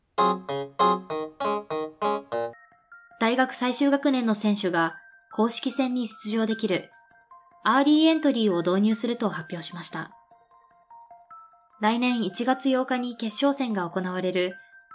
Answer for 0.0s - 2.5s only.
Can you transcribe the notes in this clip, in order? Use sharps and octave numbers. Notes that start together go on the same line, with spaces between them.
F#3 C4 F4 G#4
C#3
F#3 C4 F4 G#4
D#3
G#3 C#4
D#3
G#3 C#4
A#2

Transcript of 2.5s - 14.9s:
大学最終学年の選手が公式戦に出場できるアーリーエントリーを導入すると発表しました。来年1月8日に決勝戦が行われる